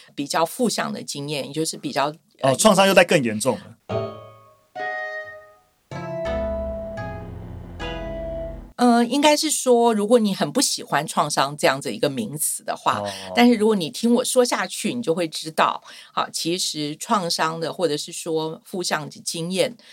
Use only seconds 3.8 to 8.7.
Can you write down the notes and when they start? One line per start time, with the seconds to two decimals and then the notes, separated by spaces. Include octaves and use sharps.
3.90 F2 A2 C3 C#5 D#5
4.75 G#4 D#5 F#5
5.91 C#3 F3 E4 E5
6.25 D#1 C2 G#3 B3 A4
6.97 E1 F2 A2 G#4
7.80 F#1 C2 F2 E4 G#4 B4 F5
8.00 C#2 G#2